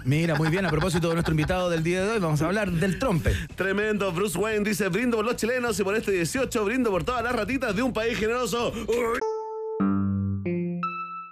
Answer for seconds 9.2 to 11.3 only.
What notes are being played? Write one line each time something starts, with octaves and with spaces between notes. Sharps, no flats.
A4
G2
F3
E6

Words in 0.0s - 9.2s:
Mira, muy bien, a propósito de nuestro invitado del día de hoy, vamos a hablar del trompe. Tremendo, Bruce Wayne dice, brindo por los chilenos y por este 18, brindo por todas las ratitas de un país generoso.